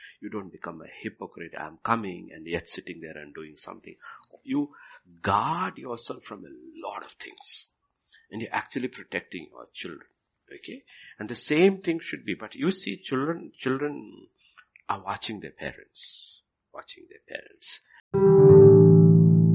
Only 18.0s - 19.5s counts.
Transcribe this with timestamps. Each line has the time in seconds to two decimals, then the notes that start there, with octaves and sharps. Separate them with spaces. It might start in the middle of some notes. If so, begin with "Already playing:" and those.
18.14 G3
18.25 E3
18.37 D3
18.49 A2
18.61 E3